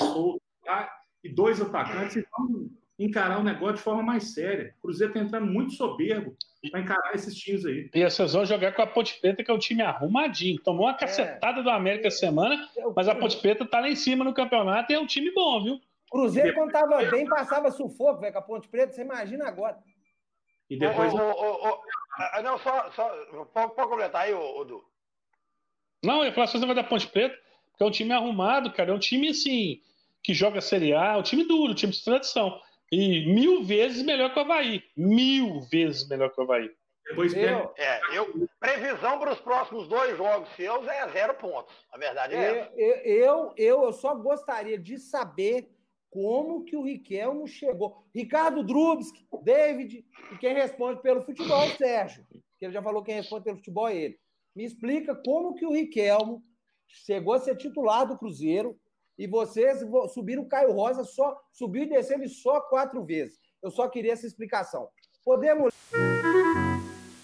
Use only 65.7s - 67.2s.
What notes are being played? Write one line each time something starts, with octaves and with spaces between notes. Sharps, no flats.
B2 F#3 C#4 E4 A#4
E4
F#4
E4
F#2 C#3 F#3 B3 E4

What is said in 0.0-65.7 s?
solto lá, e dois atacantes e vamos encarar o negócio de forma mais séria. O Cruzeiro tá entrando muito soberbo para encarar esses times aí. E vocês vão jogar com a Ponte Preta, que é um time arrumadinho. Tomou uma cacetada do América essa semana, mas a Ponte Preta tá lá em cima no campeonato e é um time bom, viu? Cruzeiro, quando tava bem, passava sufoco, velho, com a Ponte Preta. Você imagina agora. E depois. Ô, ô, ah, não, só, só pode, completar aí, ô, ô, Du. Não, eu ia falar só da Ponte Preta, que é um time arrumado, cara. É um time, assim, que joga Série A, é um time duro, um time de tradição. E mil vezes melhor que o Havaí. Mil vezes melhor que o Havaí. depois Eu, É, eu, previsão para os próximos dois jogos seus é zero pontos. A verdade é essa. eu, eu, eu, eu só gostaria de saber como que o Riquelmo chegou. Ricardo Drubski, David, e quem responde pelo futebol é o Sérgio. Que ele já falou que quem responde pelo futebol é ele. Me explica como que o Riquelmo chegou a ser titular do Cruzeiro e vocês vo- subiram o Caio Rosa, só subiu e desceu ele só quatro vezes. Eu só queria essa explicação. Podemos